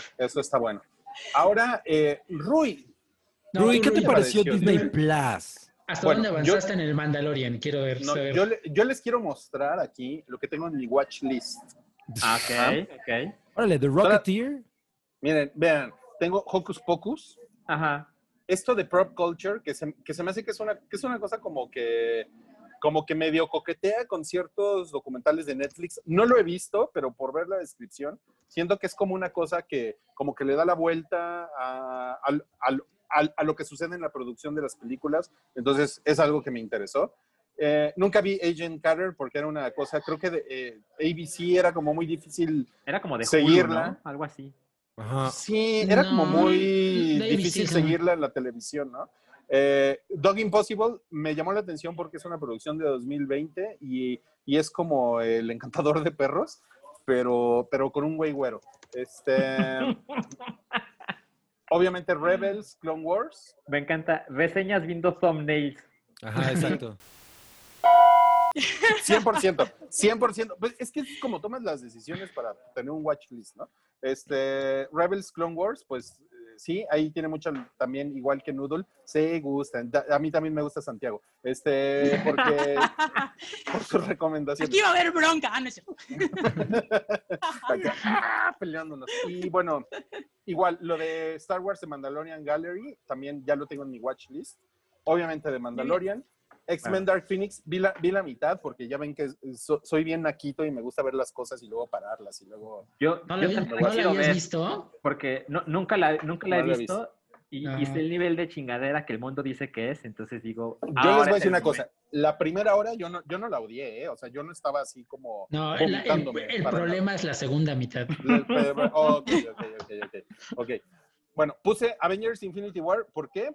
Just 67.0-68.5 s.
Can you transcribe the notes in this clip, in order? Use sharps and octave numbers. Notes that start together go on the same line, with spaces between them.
F5 F#5 B5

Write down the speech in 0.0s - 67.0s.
Eso está bueno. Ahora, eh, Rui, No, Rui, ¿qué te pareció pareció? Disney Plus? ¿Hasta Bueno, dónde yo- avanzaste en el Mandalorian? Quiero ver. no, yo, le- yo les quiero mostrar aquí lo que tengo en mi watch list. Ah, Ok, ok. Órale, The Rocketeer. Miren, vean, tengo Hocus Pocus. Ajá. Esto de prop culture, que se, que se me hace que es, una, que es una cosa como que, como que medio coquetea con ciertos documentales de Netflix. No lo he visto, pero por ver la descripción, siento que es como una cosa que como que le da la vuelta a, al- a lo que sucede en la producción de las películas. Entonces, es algo que me interesó. Eh, nunca vi Agent Carter porque era una cosa, creo que de, eh, ABC era como muy difícil. Era como de Seguirla. ¿no? Algo así. Ajá. Sí, era como muy difícil seguirla en la televisión, ¿no? Eh, Dog Impossible me llamó la atención porque es una producción de 2020 y, y es como el encantador de perros, pero, pero con un güey güero. Este, obviamente Rebels, Clone Wars, Me encanta. Reseñas viendo thumbnails. Ajá, exacto.